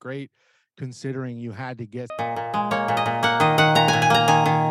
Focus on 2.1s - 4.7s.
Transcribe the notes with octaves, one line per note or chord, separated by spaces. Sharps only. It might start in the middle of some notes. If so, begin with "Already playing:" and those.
Already playing: D#5
A#2
A#2
G#3
A#3 C#5
A#2
D#5
A#2
A#3 F#5
D#3 D#5
D#3 F#5
A#2 A#5
A#2 G#5
G#5
A#3 A#5
D#3 G#5
D#3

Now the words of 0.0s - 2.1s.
great, considering you had to get